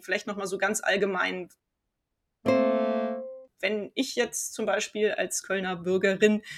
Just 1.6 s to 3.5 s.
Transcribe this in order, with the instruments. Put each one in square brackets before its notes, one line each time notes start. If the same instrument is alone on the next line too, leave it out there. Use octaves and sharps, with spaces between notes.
[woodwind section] A3 A#3 [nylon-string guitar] C4 C5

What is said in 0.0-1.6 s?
Vielleicht nochmal so ganz allgemein.